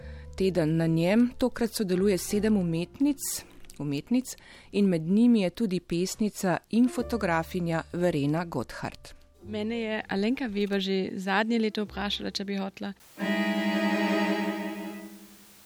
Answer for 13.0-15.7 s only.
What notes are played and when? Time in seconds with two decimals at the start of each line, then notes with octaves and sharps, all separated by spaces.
13.18 G3 G#3 D#4 E4 G#4 E5